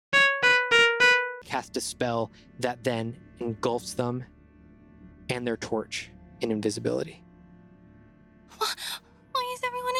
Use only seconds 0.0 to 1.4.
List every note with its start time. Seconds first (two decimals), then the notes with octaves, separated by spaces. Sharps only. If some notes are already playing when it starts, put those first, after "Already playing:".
0.13 C#5
0.43 B4
0.72 A#4
1.01 B4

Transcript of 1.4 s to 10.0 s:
cast a spell that then engulfs them and their torch in invisibility. why is everyone